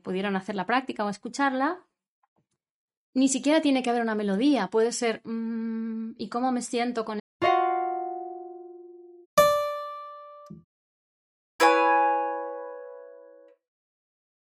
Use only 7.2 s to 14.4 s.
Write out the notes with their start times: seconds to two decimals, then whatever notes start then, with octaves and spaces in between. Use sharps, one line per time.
7.42 F4 F#4 D#5 F5 F#5
9.38 D5
11.60 E4 B4 C#5 G#5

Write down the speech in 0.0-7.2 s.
pudieron hacer la práctica o escucharla, ni siquiera tiene que haber una melodía, puede ser, mm, ¿y cómo me siento con